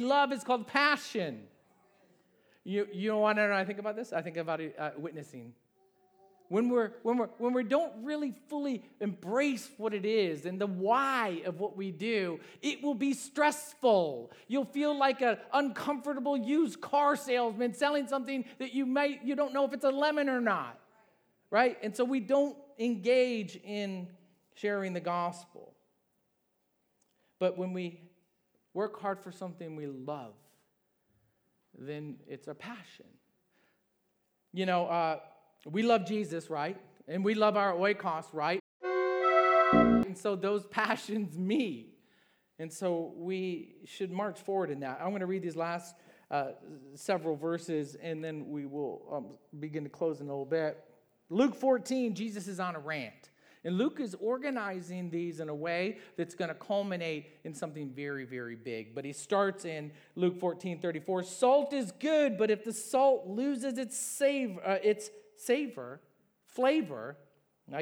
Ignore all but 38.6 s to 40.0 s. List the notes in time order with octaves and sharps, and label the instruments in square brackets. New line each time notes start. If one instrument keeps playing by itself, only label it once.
[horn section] F#4 C5
[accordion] E5
[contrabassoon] A#1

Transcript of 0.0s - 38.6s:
love is called passion. You, you want to know I think about this? I think about uh, witnessing when, we're, when, we're, when we don't really fully embrace what it is and the why of what we do, it will be stressful. You'll feel like an uncomfortable used car salesman selling something that you might you don't know if it's a lemon or not. Right? And so we don't engage in sharing the gospel. But when we work hard for something we love, then it's a passion. You know, uh, we love Jesus, right? And we love our oikos, right?